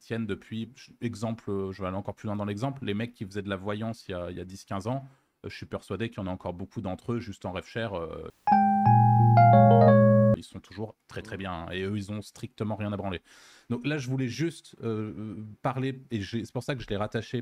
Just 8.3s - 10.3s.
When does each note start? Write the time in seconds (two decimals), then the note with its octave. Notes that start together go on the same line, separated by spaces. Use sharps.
8.47 G#5
8.52 G#3 G5
8.86 A#2 G#5
9.19 A#2
9.37 F5
9.53 G#3 C#5
9.71 A#4
9.81 D#5
9.87 G#3 C#5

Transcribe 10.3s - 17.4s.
ils sont toujours très très bien. hein, et eux, ils ont strictement rien à branler. Donc là, je voulais juste euh, parler, et c'est pour ça que je l'ai rattaché